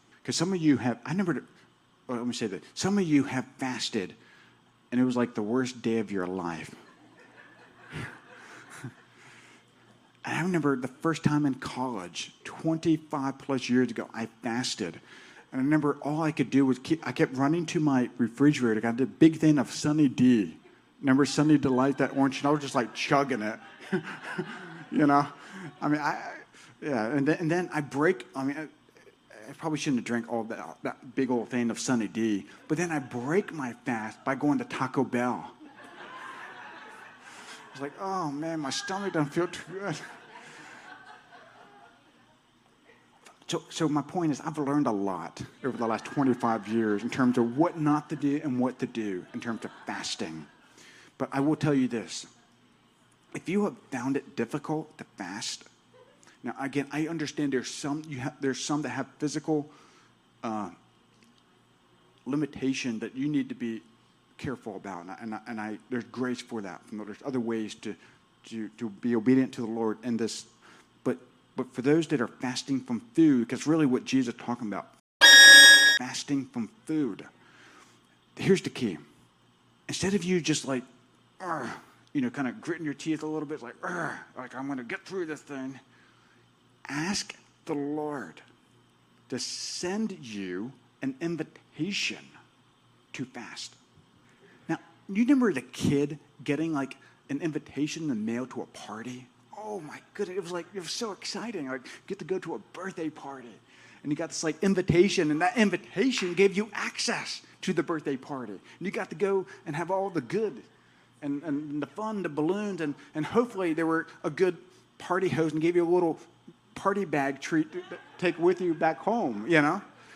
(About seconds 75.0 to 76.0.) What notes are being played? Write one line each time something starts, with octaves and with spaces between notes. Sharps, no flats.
G#6 A#6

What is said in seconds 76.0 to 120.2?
fasting from food. Here's the key: instead of you just like you know, kind of gritting your teeth a little bit, like, like I'm going to get through this thing. Ask the Lord to send you an invitation to fast. You remember the kid getting like an invitation in the mail to a party? Oh my goodness, it was like, it was so exciting. Like, get to go to a birthday party. And you got this like invitation, and that invitation gave you access to the birthday party. And you got to go and have all the good and, and the fun, the balloons, and, and hopefully there were a good party host and gave you a little party bag treat to take with you back home, you know?